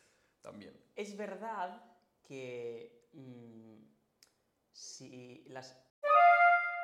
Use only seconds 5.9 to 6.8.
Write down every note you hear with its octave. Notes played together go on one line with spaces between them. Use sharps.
D5
D#6
F5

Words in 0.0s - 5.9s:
También. Es verdad que mm, si las